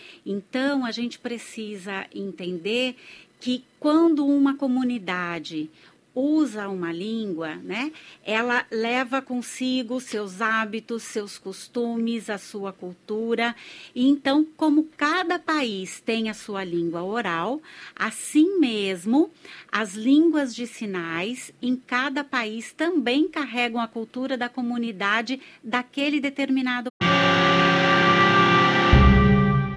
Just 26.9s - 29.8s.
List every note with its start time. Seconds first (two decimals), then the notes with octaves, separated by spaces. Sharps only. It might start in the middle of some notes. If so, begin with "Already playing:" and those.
27.02 F3 C#4 G4
28.92 C#3 G3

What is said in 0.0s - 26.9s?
Então, a gente precisa entender que quando uma comunidade usa uma língua, né, ela leva consigo seus hábitos, seus costumes, a sua cultura. E então, como cada país tem a sua língua oral, assim mesmo, as línguas de sinais em cada país também carregam a cultura da comunidade daquele determinado